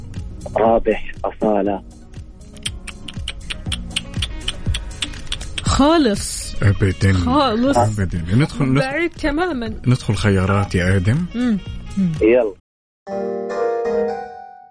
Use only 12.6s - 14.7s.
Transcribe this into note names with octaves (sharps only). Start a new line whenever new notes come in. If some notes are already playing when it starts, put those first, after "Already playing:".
A#2 G3
F4 G#4 A#4 B4 D5 F5
G#3 B3 A#4 D#5
F#5 G5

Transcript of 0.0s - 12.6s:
رابح أصالة. خالص. ابدا خالص. ابدا. ندخل ندخل, بعيد تماما. ندخل خيارات يا آدم. مم. يلا.